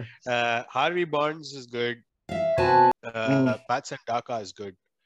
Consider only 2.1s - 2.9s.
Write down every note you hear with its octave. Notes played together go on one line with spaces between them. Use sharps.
E5 F5
C3 B3 F#4 B4 G#5 A5